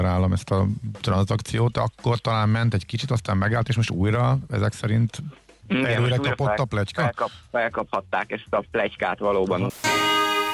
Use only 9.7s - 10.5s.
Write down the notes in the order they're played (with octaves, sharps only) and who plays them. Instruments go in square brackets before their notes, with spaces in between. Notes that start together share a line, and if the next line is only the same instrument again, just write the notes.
[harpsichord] D#4 [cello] G#4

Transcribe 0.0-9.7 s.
állam ezt a tranzakciót, akkor talán ment egy kicsit, aztán megállt, és most újra ezek szerint igen, kapott fel, a plegyka? Felkap, felkaphatták ezt a plegykát valóban Aha.